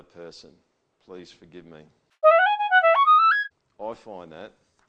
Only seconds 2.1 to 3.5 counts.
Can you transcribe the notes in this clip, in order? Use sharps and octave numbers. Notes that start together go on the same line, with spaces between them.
D#5
E5
F#5
G#5
G#5
F#5
E5
C#6
D#6
E6
G#6